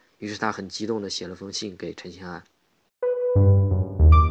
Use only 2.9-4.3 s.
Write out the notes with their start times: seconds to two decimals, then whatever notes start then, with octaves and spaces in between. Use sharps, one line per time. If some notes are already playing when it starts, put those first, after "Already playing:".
3.02 B4
3.35 G2
3.71 F#2
3.99 D#2
4.12 D6